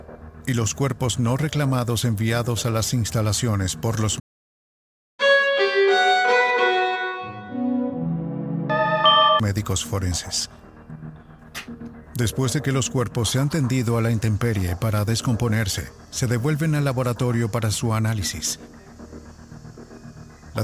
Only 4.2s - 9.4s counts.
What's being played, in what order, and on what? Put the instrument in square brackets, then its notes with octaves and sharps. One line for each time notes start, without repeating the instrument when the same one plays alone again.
[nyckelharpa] C#5
G4
F#5
B4
F#4
[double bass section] G#2
B3 C#4
C#2 C#3 E3
[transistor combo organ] D#5 A5
[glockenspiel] D6 G7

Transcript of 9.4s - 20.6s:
médicos forenses. Después de que los cuerpos se han tendido a la intemperie para descomponerse, se devuelven al laboratorio para su análisis. La